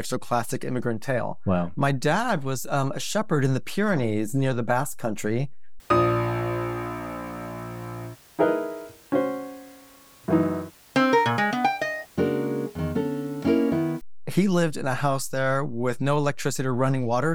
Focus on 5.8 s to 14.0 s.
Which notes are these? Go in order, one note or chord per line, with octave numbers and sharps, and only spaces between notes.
A#1 F3 D5 D#6
D#4 E4 G#4 A#4 B4 D#5
C#4 F#4 C5
F#2 E3 D#4
C4
A#4
A#2
G#3
B3
G5
D#5
C#3 G#3 A#3 D4 F#4 A#4
E2 D#3
D3 C#4 A4
A#3 C#4 D#4 E4 G#4 A#4
D#3 B3 E4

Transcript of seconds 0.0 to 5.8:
So classic immigrant tale. Wow. My dad was um, a shepherd in the Pyrenees near the Basque country.